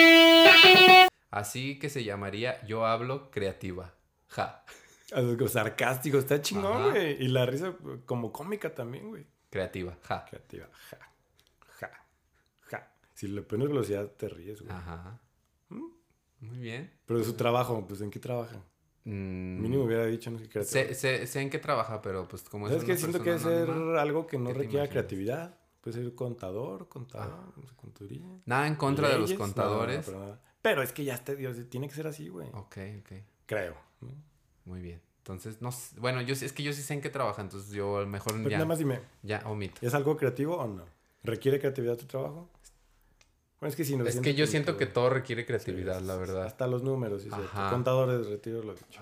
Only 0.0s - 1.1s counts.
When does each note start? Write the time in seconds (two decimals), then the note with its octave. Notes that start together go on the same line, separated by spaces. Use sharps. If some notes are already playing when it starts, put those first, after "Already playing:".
Already playing: E4
0.46 F#4
0.52 E4
0.64 F#4
0.76 F#4
0.88 F#4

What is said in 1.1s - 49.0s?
Así que se llamaría yo hablo creativa, ja. Algo sarcástico, está chingón, güey. Y la risa como cómica también, güey. Creativa, ja. Creativa. Ja. Ja. Ja. Si le pones velocidad, te ríes, güey. Ajá. ¿Mm? Muy bien. Pero de su trabajo, pues ¿en qué trabaja? Mm, Mínimo hubiera dicho, no sé, creativo. sé, sé- sé en qué trabaja, pero pues como ¿Sabes es qué? una Siento que debe persona ser algo que no ¿qué requiera creatividad. Puede ser contador, contador, sé, contaduría. Nada en contra de los no, contadores. pero, es que ya está, Dios, tiene que ser así, güey. Ok, ok. Creo. ¿no? Muy bien. Entonces, no sé- bueno, yo sí- es que yo sí sé en qué trabaja, entonces yo a lo mejor Pero ya, nada más dime, ya omito. ¿es algo creativo o no? ¿Requiere creatividad tu trabajo? Bueno, es que sí, no Es que yo siento que todo requiere creatividad, Sí, la verdad. Hasta los números. Ajá. Contadores, retiro lo dicho.